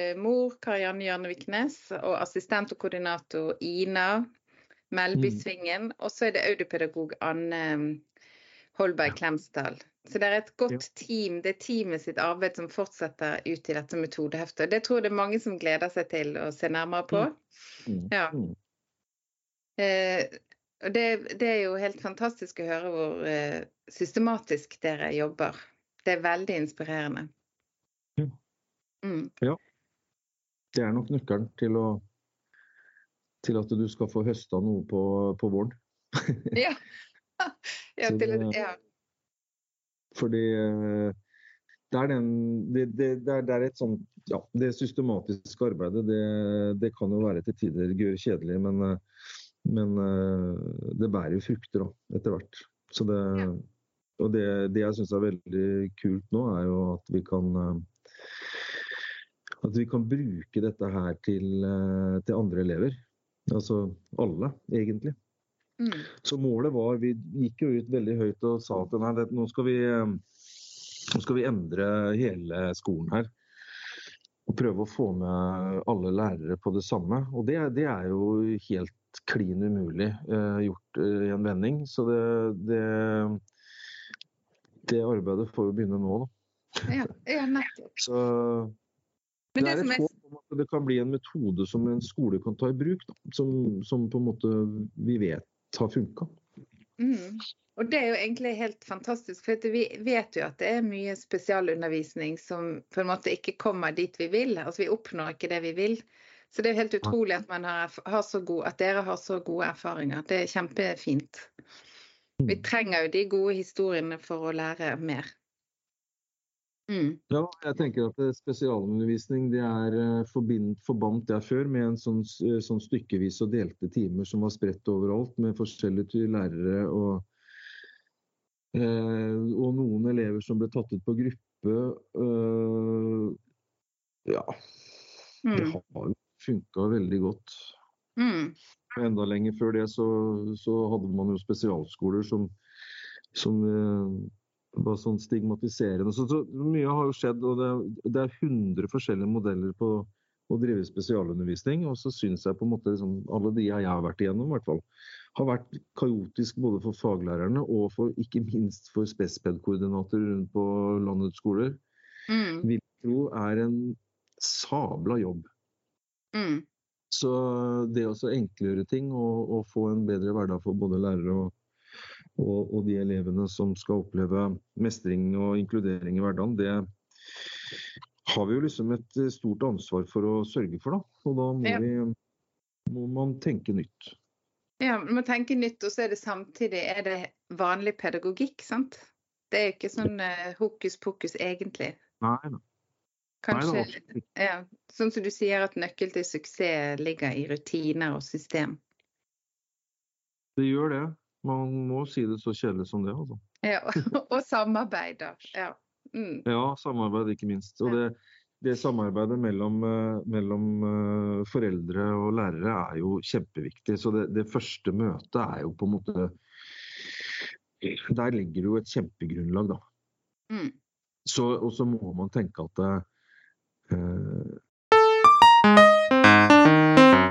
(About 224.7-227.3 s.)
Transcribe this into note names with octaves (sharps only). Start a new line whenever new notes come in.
A4
D6
A#5
G#3
D#5
C4
G#2
D4
D#3
C4
F#2